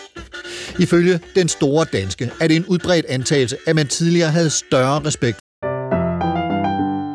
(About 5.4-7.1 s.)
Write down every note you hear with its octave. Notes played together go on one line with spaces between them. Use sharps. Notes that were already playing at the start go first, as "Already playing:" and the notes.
C3 D5
F2 E5
E3 G5
F5
G2 F5
G5
D3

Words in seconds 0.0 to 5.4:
Ifølge den store danske er det en udbredt antagelse, at man tidligere havde større respekt